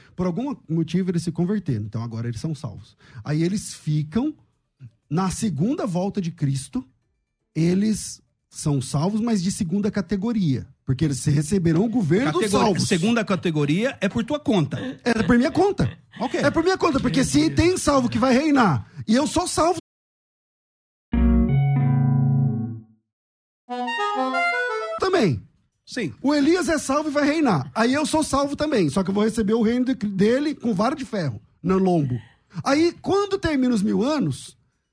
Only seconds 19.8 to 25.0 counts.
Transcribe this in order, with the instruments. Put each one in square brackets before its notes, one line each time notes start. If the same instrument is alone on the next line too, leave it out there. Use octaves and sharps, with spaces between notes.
[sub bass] B1 [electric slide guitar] D#3 F#3 A#3
[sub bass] C#3 [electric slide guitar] F#5
[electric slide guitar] A2 B3
[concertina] B3
A#5
G#4
C4
F5
B4
A4
E5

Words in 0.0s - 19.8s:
Por algum motivo, eles se converteram. Então, agora eles são salvos. Aí, eles ficam. Na segunda volta de Cristo, eles são salvos, mas de segunda categoria. Porque eles receberão o governo dos Categori- salvos. Segunda categoria é por tua conta. É por minha conta. Ok. É por minha conta, porque se tem salvo que vai reinar, e eu sou salvo